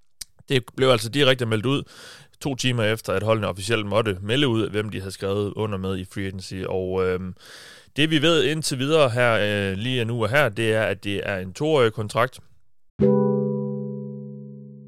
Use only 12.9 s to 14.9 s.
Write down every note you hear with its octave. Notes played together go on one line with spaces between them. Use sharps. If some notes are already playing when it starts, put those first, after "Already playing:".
C#3 G#3 G4 B4